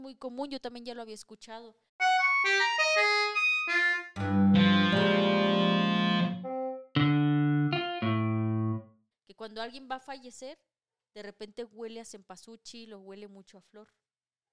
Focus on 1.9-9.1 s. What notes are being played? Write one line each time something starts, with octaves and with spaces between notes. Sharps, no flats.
F#5
C#6
G4
A#5
D#5
G#4
D#6
F4
G2 E3
F3
A#2 C#3 G3 G#3
C4
D3
F4
A2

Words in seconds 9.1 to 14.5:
que cuando alguien va a fallecer, de repente huele a cempasúchil o huele mucho a flor.